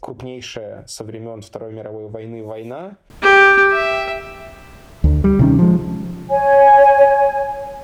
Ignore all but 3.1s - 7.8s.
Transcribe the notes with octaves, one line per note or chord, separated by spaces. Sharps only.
G4
E5
D2
G3
C3 D#3 C#4
F3 G#3
C#5 G#5